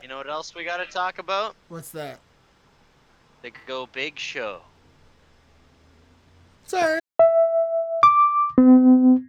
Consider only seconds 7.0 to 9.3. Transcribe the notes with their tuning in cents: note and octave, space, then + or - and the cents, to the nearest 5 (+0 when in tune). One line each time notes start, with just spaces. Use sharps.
E5 +5
D6 +0
C4 -45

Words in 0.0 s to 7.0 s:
You know what else we got to talk about? What's that? The Go Big Show. Sorry,